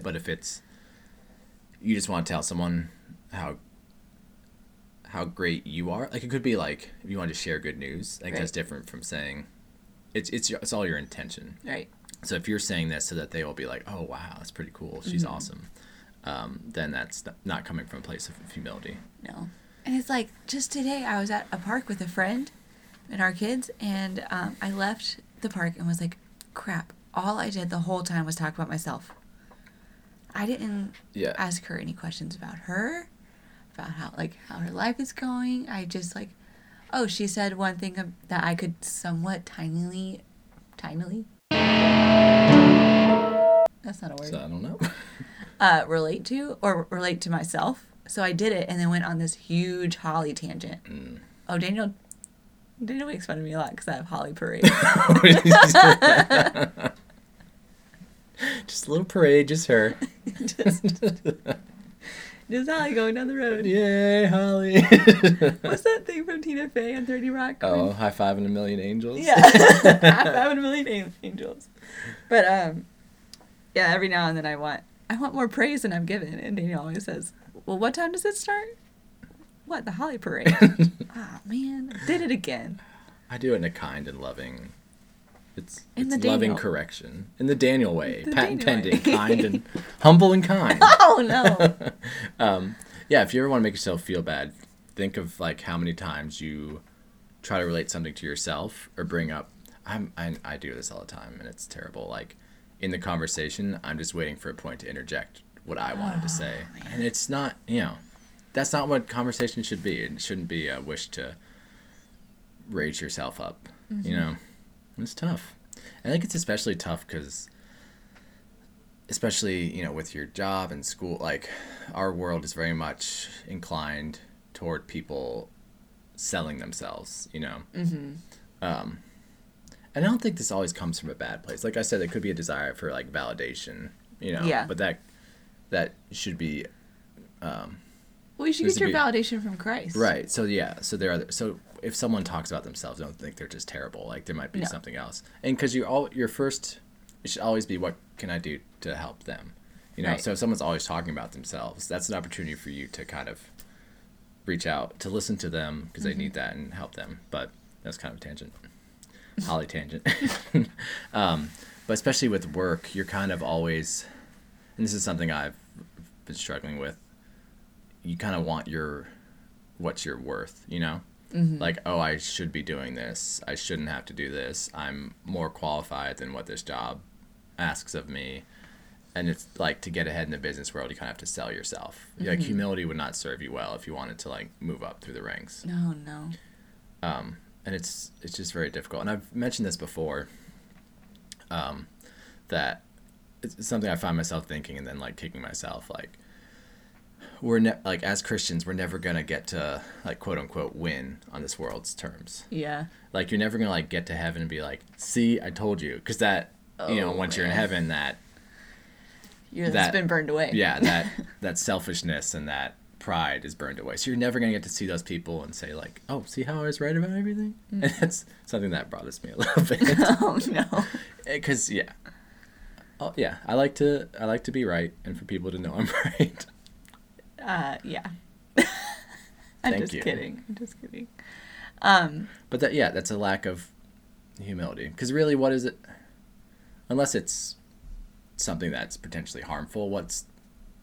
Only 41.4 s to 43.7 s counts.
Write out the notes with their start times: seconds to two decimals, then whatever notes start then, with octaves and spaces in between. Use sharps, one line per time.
41.52 A3 D#4
41.80 B3 E5
42.48 D3 F#3 D4 B4
43.06 A#4 E5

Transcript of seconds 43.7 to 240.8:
That's not a word. So I don't know. uh, relate to or relate to myself. So I did it and then went on this huge Holly tangent. Oh, Daniel. Daniel makes fun of me a lot because I have Holly parade. just a little parade, just her. just, just Holly going down the road. Yay, Holly. What's that thing from Tina Fey on 30 Rock? oh, high five and a million angels. Yeah. Half having a million angels. But um yeah, every now and then I want I want more praise than I'm given. And Daniel always says, Well what time does it start? What, the Holly Parade? Ah man, did it again. I do it in a kind and loving. It's, In it's loving Daniel. correction in the Daniel way, The patent Daniel way. pending, kind and humble and kind. Oh no. um, yeah, if you ever want to make yourself feel bad, think of like how many times you try to relate something to yourself or bring up. I'm I, I do this all the time and it's terrible. Like in the conversation, I'm just waiting for a point to interject what I wanted to say, and it's not you know that's not what conversation should be. It shouldn't be a wish to raise yourself up. You know, it's tough. I think it's especially tough because especially you know with your job and school like our world is very much inclined toward people selling themselves you know mm-hmm. um, and i don't think this always comes from a bad place like i said it could be a desire for like validation you know Yeah. but that that should be Well you should get your validation from Christ. Right. So yeah. So there are. So if someone talks about themselves, don't think they're just terrible. Like there might be No. something else. And because you all your first, it should always be what can I do to help them. You know. Right. So if someone's always talking about themselves, that's an opportunity for you to kind of reach out to listen to them because they need that and help them. But that's kind of a tangent. Holly tangent. um, but especially with work, you're kind of always, and this is something I've been struggling with. You kind of want your, what's your worth, you know? Like, oh, I should be doing this. I shouldn't have to do this. I'm more qualified than what this job asks of me. And it's like to get ahead in the business world, you kind of have to sell yourself. Like humility would not serve you well if you wanted to like move up through the ranks No, no. um, and it's it's just very difficult. And I've mentioned this before, um, that it's it's something I find myself thinking, and then like kicking myself, like we're ne- like as Christians, we're never gonna get to like quote unquote win on this world's terms. Yeah. Like you're never gonna like get to heaven and be like, see, I told you, because that you know Oh, once you're in heaven, that You're, That- that's been burned away. yeah that that selfishness and that pride is burned away. So you're never gonna get to see those people and say like, oh, see how I was right about everything. Mm. And that's something that bothers me a little bit. oh no. Eh, because yeah oh yeah i like to i like to be right and for people to know i'm right Uh yeah. I'm Thank just you. kidding. I'm just kidding. Um but that yeah that's a lack of humility because really what is it unless it's something that's potentially harmful what's